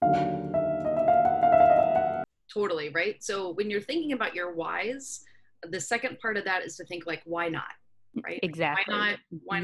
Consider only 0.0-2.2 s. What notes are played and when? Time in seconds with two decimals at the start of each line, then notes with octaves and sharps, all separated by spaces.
0.02 D#2 D3 F#3 F5
0.54 E5
0.85 D#5
0.96 E5
1.08 F5
1.25 F#5
1.43 F5
1.52 E5
1.60 F5
1.70 D#5
1.78 E5
1.96 F#5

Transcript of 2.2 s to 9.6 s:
Totally right? So when you're thinking about your whys the second part of that is to think like why not right? exactly. Why not? Why mm-hmm.